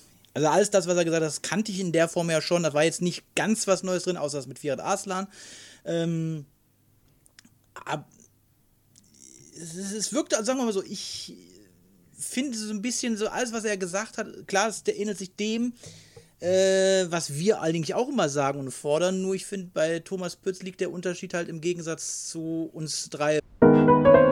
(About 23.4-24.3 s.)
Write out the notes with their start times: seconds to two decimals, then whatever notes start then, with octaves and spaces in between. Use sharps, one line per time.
23.62 D#3 G#3 B3 A#4
23.88 B4
24.05 C#5
24.14 C5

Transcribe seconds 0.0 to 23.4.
also alles das, was er gesagt hat, das kannte ich in der Form ja schon. Da war jetzt nicht ganz was Neues drin, außer das mit Fiat Aslan. Ähm, ab, es, es wirkte, sagen wir mal so, ich finde so ein bisschen so, alles, was er gesagt hat, klar, es ähnelt sich dem, äh, was wir eigentlich auch immer sagen und fordern. Nur ich finde, bei Thomas Pütz liegt der Unterschied halt im Gegensatz zu uns drei